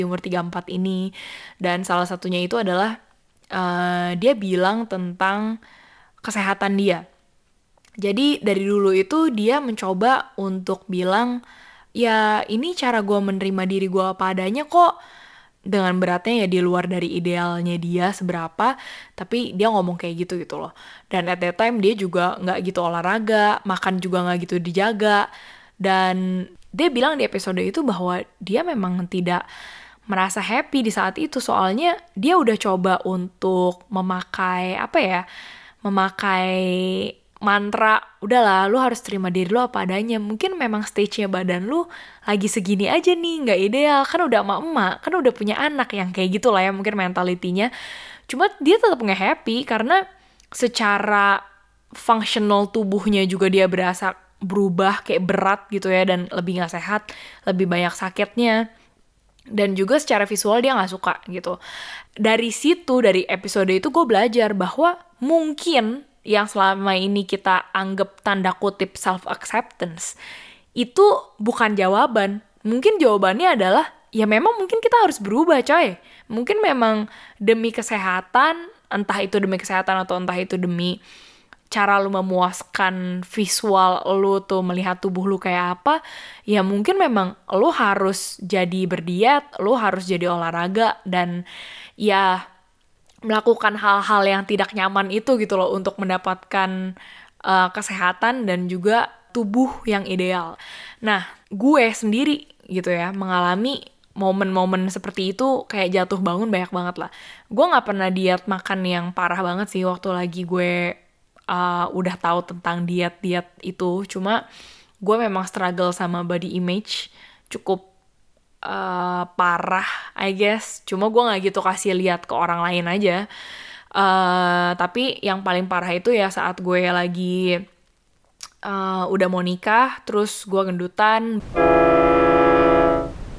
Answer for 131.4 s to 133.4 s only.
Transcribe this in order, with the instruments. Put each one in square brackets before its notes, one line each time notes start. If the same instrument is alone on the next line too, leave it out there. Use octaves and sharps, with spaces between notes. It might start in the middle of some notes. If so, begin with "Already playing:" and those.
[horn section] C#3 E3 F4 G#4 D5 E5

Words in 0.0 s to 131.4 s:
umur 34 ini. Dan salah satunya itu adalah uh, dia bilang tentang kesehatan dia. Jadi dari dulu itu dia mencoba untuk bilang ya ini cara gue menerima diri gue apa adanya kok dengan beratnya ya di luar dari idealnya dia seberapa tapi dia ngomong kayak gitu gitu loh. Dan at that time dia juga nggak gitu olahraga makan juga nggak gitu dijaga. Dan dia bilang di episode itu bahwa dia memang tidak merasa happy di saat itu. Soalnya dia udah coba untuk memakai apa ya memakai mantra udahlah lu harus terima diri lu apa adanya. Mungkin memang stage-nya badan lu lagi segini aja nih nggak ideal. Kan udah emak-emak kan udah punya anak yang kayak gitu lah ya mungkin mentalitinya. Cuma dia tetap nggak happy karena secara functional tubuhnya juga dia berasa berubah kayak berat gitu ya dan lebih nggak sehat lebih banyak sakitnya. Dan juga secara visual dia nggak suka gitu. Dari situ dari episode itu gue belajar bahwa mungkin yang selama ini kita anggap tanda kutip self acceptance itu bukan jawaban. Mungkin jawabannya adalah ya memang mungkin kita harus berubah coy. Mungkin memang demi kesehatan, entah itu demi kesehatan atau entah itu demi cara lu memuaskan visual lu tuh melihat tubuh lu kayak apa, ya mungkin memang lu harus jadi berdiet, lu harus jadi olahraga dan ya melakukan hal-hal yang tidak nyaman itu gitu loh untuk mendapatkan uh, kesehatan dan juga tubuh yang ideal. Nah, gue sendiri gitu ya mengalami momen-momen seperti itu kayak jatuh bangun banyak banget lah. Gue nggak pernah diet makan yang parah banget sih waktu lagi gue uh, udah tahu tentang diet-diet itu. Cuma gue memang struggle sama body image cukup uh, parah, I guess. Cuma gue nggak gitu kasih lihat ke orang lain aja. Uh, tapi yang paling parah itu ya saat gue lagi uh, udah mau nikah, terus gue gendutan